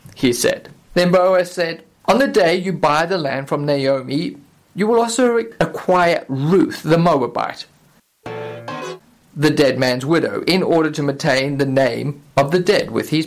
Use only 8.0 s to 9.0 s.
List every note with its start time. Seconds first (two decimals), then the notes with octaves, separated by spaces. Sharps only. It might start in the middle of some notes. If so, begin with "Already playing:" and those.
8.26 E2 A#2 F#3 A4
8.68 D3 D#3 B3 C4 C5 C#5
8.82 E3 F#4 G#4 B4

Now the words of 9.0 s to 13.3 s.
the dead man's widow, in order to maintain the name of the dead with his